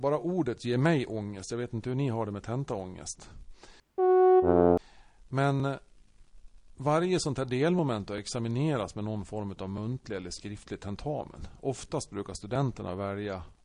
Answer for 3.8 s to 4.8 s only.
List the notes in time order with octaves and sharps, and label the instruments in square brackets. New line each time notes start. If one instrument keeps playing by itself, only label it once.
[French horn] F#4
F2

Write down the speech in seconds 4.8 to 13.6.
Men eh, varje sånt här delmoment examineras med någon form av muntlig eller skriftlig tentamen. Oftast brukar studenterna välja